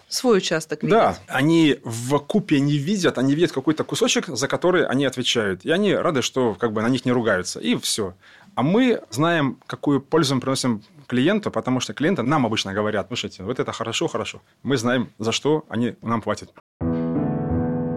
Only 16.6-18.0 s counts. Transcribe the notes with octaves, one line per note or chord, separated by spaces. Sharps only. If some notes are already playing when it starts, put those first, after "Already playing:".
E2
D3 A3
E2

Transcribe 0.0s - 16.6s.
Свой участок видят. Да. Они в купе не видят, они видят какой-то кусочек, за который они отвечают. И они рады, что как бы на них не ругаются. И все. А мы знаем, какую пользу мы приносим клиенту, потому что клиенты нам обычно говорят, слушайте, вот это хорошо, хорошо. Мы знаем, за что они нам платят.